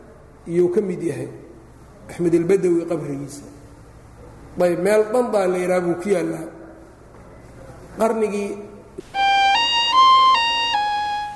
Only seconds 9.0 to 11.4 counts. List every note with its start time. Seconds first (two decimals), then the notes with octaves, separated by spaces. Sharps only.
9.16 G5
9.55 A#5
9.95 C6
10.35 A#5
10.73 G#5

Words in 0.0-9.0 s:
iyuu ka mid yahay axmed ilbadawi qabrigiisa. Ayb meel dandaa la yidhaha buu ku yaallaa. Qarnigii